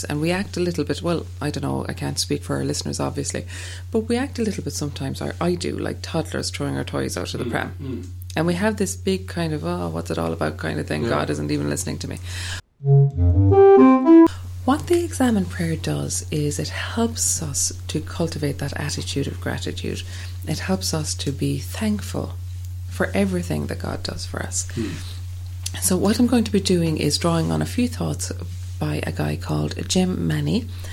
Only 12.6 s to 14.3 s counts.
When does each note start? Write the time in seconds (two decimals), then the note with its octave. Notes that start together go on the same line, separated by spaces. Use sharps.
12.83 C#3
13.15 F2
13.32 G2
13.51 G4
13.78 C4
14.05 E4